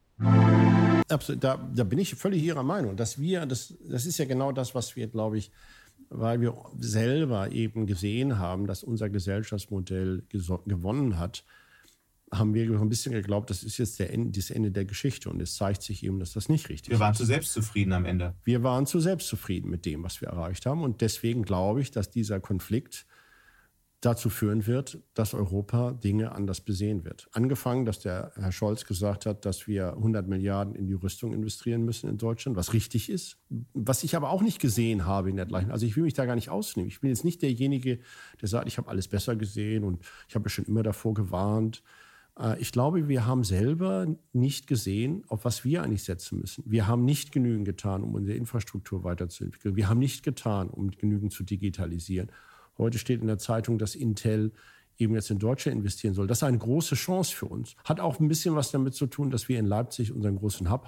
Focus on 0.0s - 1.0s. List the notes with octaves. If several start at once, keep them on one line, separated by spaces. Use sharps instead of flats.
A2 F3 C4 E4 A4